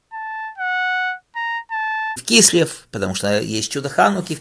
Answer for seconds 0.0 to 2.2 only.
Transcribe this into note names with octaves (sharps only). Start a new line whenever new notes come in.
A5
F#5
A#5
A5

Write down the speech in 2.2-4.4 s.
в Кислев, потому что есть чудо Хануки в